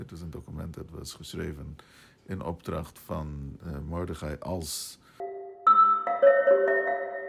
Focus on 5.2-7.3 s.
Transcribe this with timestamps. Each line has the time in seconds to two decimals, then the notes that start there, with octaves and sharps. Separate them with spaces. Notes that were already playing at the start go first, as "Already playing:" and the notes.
Already playing: G4 F5
5.67 E6
6.07 F5
6.22 C#5
6.27 E5
6.47 G4 C#5
6.68 E5
6.87 F5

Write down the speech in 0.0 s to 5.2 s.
Het is een document dat was geschreven in opdracht van Mordechai als